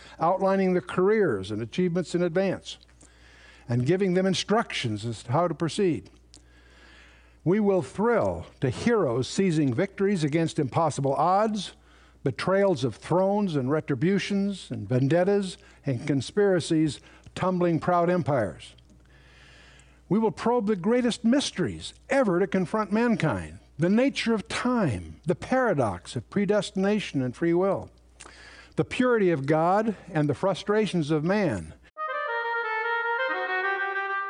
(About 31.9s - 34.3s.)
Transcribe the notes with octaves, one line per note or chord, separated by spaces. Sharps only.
D#5
C5
D5
A#4
A#4
A#4
A4
A#4
A#4
C5
D#4
F#4
F#4
G4
G4
G4
G4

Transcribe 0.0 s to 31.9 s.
outlining their careers and achievements in advance and giving them instructions as to how to proceed. We will thrill to heroes seizing victories against impossible odds, betrayals of thrones and retributions, and vendettas and conspiracies tumbling proud empires. We will probe the greatest mysteries ever to confront mankind the nature of time, the paradox of predestination and free will, the purity of God and the frustrations of man